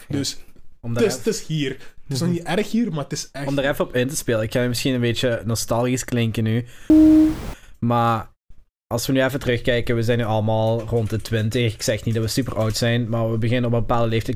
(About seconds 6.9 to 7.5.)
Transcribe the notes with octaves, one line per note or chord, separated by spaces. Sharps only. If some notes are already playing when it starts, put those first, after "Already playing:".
Already playing: D#4